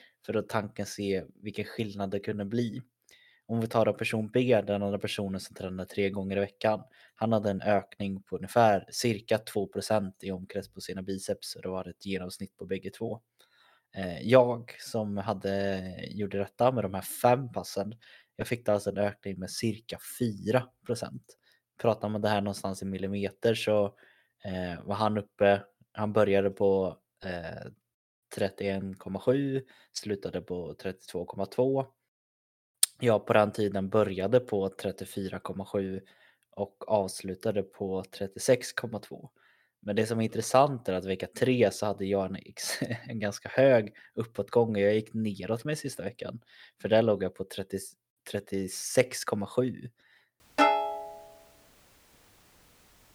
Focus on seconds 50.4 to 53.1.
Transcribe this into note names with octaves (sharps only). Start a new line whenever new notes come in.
D4 G#4 E5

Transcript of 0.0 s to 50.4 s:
för att tanken se vilken skillnad det kunde bli. Om vi tar en person B, den andra personen som tränar tre gånger i veckan. Han hade en ökning på ungefär cirka 2% i omkrets på sina biceps och det var ett genomsnitt på bägge två. Eh, jag som hade, gjorde detta med de här fem passen, jag fick alltså en ökning med cirka 4% Pratar man det här någonstans i millimeter så eh, var han uppe, han började på eh, 31,7, slutade på 32,2 jag på den tiden började på 34,7 och avslutade på 36,2. Men det som är intressant är att vecka tre så hade jag en, en ganska hög uppåtgång och jag gick neråt med sista veckan. För där låg jag på 36,7.